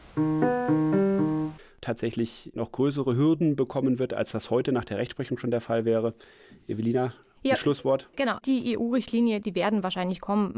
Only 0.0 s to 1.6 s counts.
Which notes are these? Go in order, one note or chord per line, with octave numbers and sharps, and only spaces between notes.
D#3
B3
D#3
G3
D#3